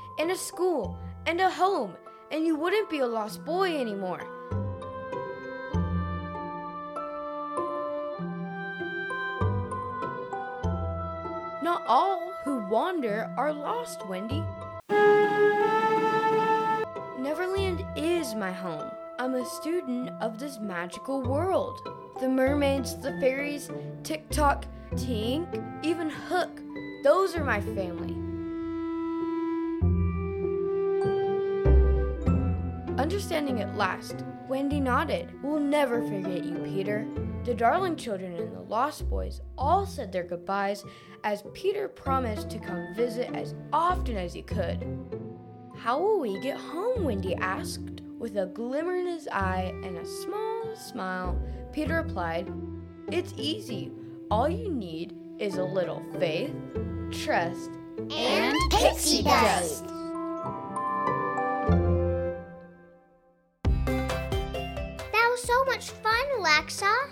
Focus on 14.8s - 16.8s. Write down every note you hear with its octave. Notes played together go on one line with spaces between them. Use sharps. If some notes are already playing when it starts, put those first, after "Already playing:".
G#4
G#4
A4
A4
A4